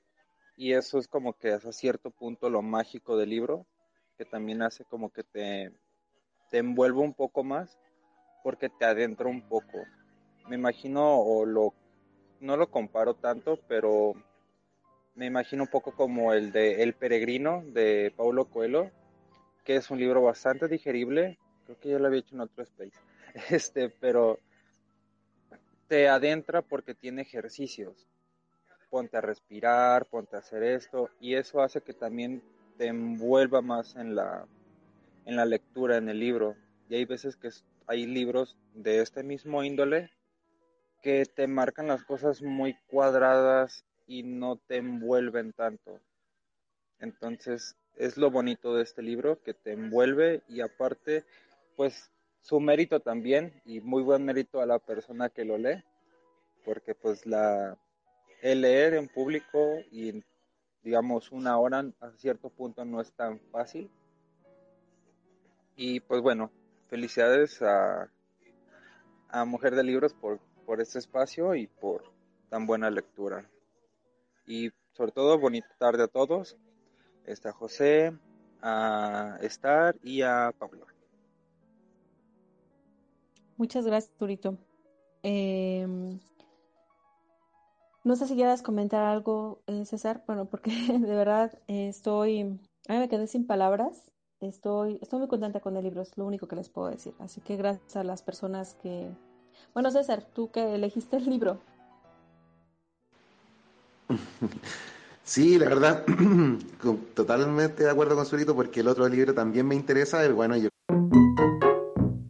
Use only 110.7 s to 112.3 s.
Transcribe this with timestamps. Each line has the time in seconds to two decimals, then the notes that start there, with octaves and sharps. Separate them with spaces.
110.89 F3
111.11 E2 B2 B5
111.37 A#1 D#3 F5 A#5 B5
111.62 F4 F#4 G#4 C#5
111.96 B1 G#2